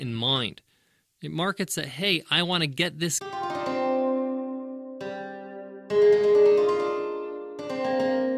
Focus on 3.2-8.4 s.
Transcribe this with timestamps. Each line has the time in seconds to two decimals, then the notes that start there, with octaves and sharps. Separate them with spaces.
3.21 G4
3.32 F4
3.43 F4
3.50 D#4
3.55 D4
3.66 C4
5.01 G3
5.90 G#3
6.02 A#3
6.12 G#3
6.23 G#3
6.35 D4
6.45 D#4
6.57 F4
6.69 F4
6.80 D4
7.59 D4
7.69 C4
7.84 A#3
8.00 A#3